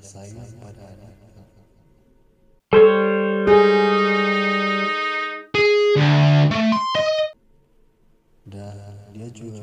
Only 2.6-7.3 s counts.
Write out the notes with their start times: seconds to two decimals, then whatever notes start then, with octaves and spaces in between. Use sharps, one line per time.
2.73 G3 A4 C5 C#5
3.47 D#4 G#4
5.55 G#4
5.97 D2
6.51 A3
6.72 C6
6.95 D#5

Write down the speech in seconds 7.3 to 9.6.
Dan dia juga